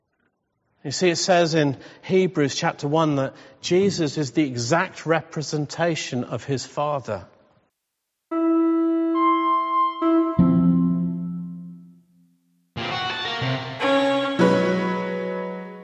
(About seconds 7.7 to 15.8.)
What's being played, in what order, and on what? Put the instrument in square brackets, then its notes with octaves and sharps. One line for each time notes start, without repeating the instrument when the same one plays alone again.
[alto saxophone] E4
[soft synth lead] C6
[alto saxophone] E4
[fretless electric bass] F3 C4
[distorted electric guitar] A#2 C4
F#4
A5
A#4 F5
C3
[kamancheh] C#4
[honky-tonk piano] F#3 G#3 B4 C#5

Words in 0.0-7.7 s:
You see, it says in Hebrews chapter 1 that Jesus is the exact representation of his Father.